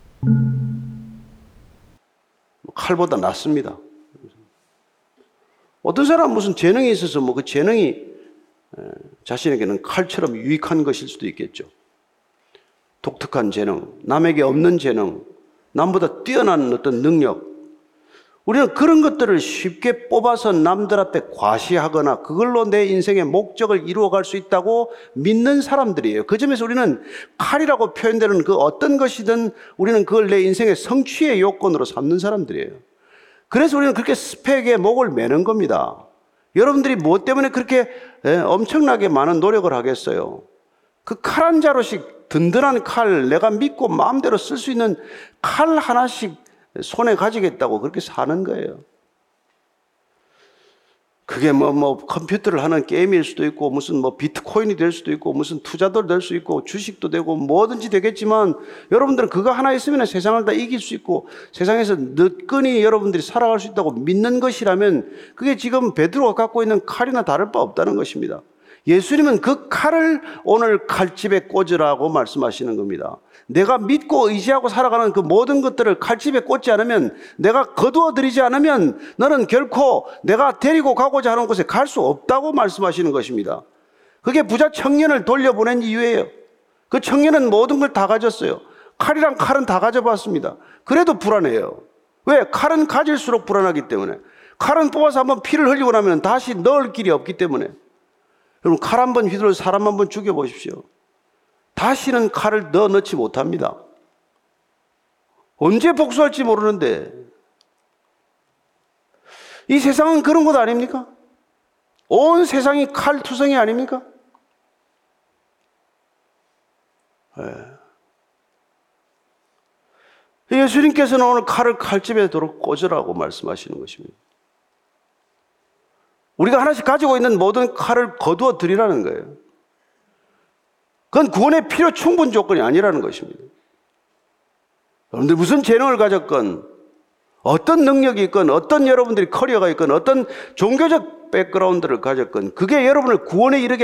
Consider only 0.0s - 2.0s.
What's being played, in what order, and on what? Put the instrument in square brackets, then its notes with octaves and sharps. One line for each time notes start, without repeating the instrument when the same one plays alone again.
[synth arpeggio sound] C3 A3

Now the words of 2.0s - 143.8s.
뭐 칼보다 낫습니다. 어떤 사람 무슨 재능이 있어서 뭐 그 재능이 에, 자신에게는 칼처럼 유익한 것일 수도 있겠죠. 독특한 재능, 남에게 없는 재능, 남보다 뛰어난 어떤 능력. 우리는 그런 것들을 쉽게 뽑아서 남들 앞에 과시하거나 그걸로 내 인생의 목적을 이루어갈 수 있다고 믿는 사람들이에요. 그 점에서 우리는 칼이라고 표현되는 그 어떤 것이든 우리는 그걸 내 인생의 성취의 요건으로 삼는 사람들이에요. 그래서 우리는 그렇게 스펙에 목을 매는 겁니다. 여러분들이 무엇 때문에 그렇게 예, 엄청나게 많은 노력을 하겠어요? 그 칼 한 자루씩 든든한 칼, 내가 믿고 마음대로 쓸 수 있는 칼 하나씩 손에 가지겠다고 그렇게 사는 거예요. 그게 뭐, 뭐, 컴퓨터를 하는 게임일 수도 있고, 무슨 뭐 비트코인이 될 수도 있고, 무슨 투자도 될 수 있고, 주식도 되고, 뭐든지 되겠지만, 여러분들은 그거 하나 있으면 세상을 다 이길 수 있고, 세상에서 늦건이 여러분들이 살아갈 수 있다고 믿는 것이라면, 그게 지금 베드로가 갖고 있는 칼이나 다를 바 없다는 것입니다. 예수님은 그 칼을 오늘 칼집에 꽂으라고 말씀하시는 겁니다. 내가 믿고 의지하고 살아가는 그 모든 것들을 칼집에 꽂지 않으면 내가 거두어 들이지 않으면 너는 결코 내가 데리고 가고자 하는 곳에 갈 수 없다고 말씀하시는 것입니다. 그게 부자 청년을 돌려보낸 이유예요. 그 청년은 모든 걸 다 가졌어요. 칼이랑 칼은 다 가져봤습니다. 그래도 불안해요. 왜? 칼은 가질수록 불안하기 때문에. 칼은 뽑아서 한번 피를 흘리고 나면 다시 넣을 길이 없기 때문에. 여러분, 칼 한 번 휘둘러 사람 한 번 죽여보십시오. 다시는 칼을 넣어 넣지 못합니다. 언제 복수할지 모르는데, 이 세상은 그런 것 아닙니까? 온 세상이 칼투성이 아닙니까? 예. 예수님께서는 오늘 칼을 칼집에 도록 꽂으라고 말씀하시는 것입니다. 우리가 하나씩 가지고 있는 모든 칼을 거두어 드리라는 거예요. 그건 구원의 필요 충분 조건이 아니라는 것입니다. 여러분들 무슨 재능을 가졌건, 어떤 능력이 있건, 어떤 여러분들이 커리어가 있건, 어떤 종교적 백그라운드를 가졌건, 그게 여러분을 구원에 이르게